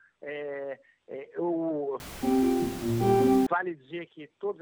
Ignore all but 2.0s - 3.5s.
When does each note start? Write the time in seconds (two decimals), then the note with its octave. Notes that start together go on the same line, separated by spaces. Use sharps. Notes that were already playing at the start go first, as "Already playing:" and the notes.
2.23 C4 G4
2.42 F4
2.62 F3
2.82 A#2
3.01 G3 G4
3.20 C4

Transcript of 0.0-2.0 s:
é, é, eu,